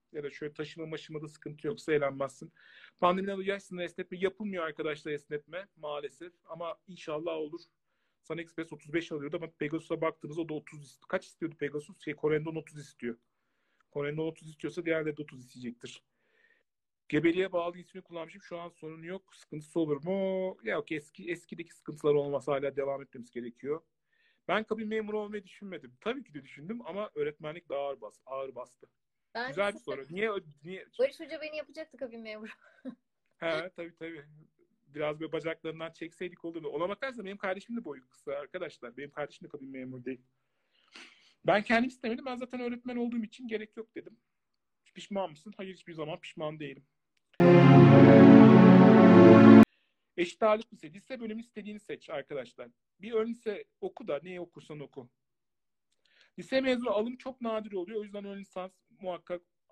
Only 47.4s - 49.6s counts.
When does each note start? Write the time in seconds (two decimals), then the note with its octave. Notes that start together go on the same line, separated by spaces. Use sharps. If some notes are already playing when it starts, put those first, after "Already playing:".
Already playing: C#3 F3 C4 F4
47.70 A2 F#3 A3 C#4
48.30 C3 F#3 A3
48.90 A2 A3 C#4 F4